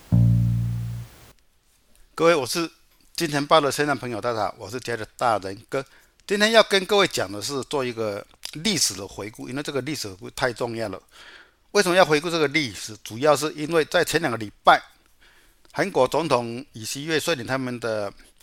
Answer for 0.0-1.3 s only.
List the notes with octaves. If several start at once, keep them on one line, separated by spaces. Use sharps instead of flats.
A#1